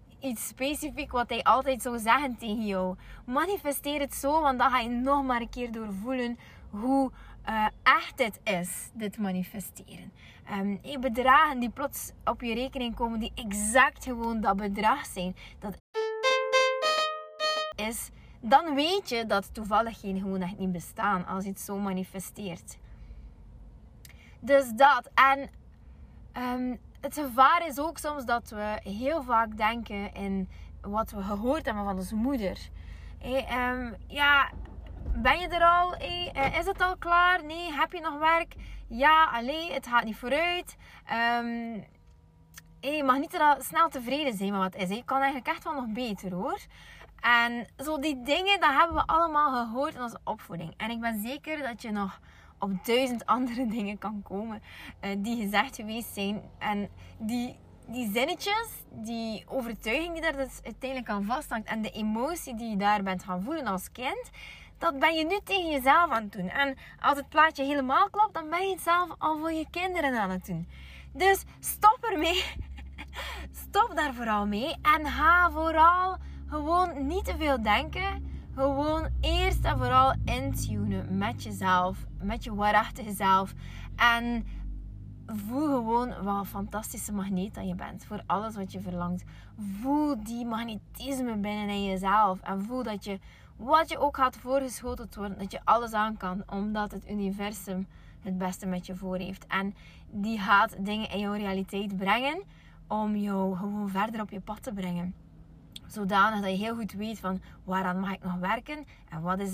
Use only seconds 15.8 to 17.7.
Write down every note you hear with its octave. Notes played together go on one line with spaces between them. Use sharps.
A4
C5
C5
D#5
D#5